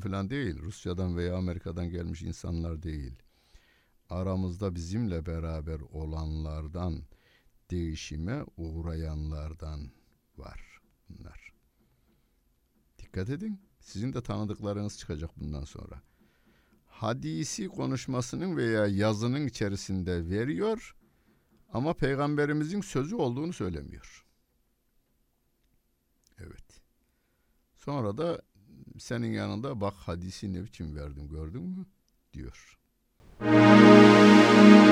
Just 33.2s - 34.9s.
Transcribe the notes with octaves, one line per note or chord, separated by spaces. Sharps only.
A#2 G#3 D#4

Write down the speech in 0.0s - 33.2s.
falan değil. Rusya'dan veya Amerika'dan gelmiş insanlar değil. Aramızda bizimle beraber olanlardan, değişime uğrayanlardan var bunlar. Dikkat edin. Sizin de tanıdıklarınız çıkacak bundan sonra. Hadisi konuşmasının veya yazının içerisinde veriyor ama peygamberimizin sözü olduğunu söylemiyor. Evet. Sonra da senin yanında bak hadisi ne biçim verdim gördün mü diyor.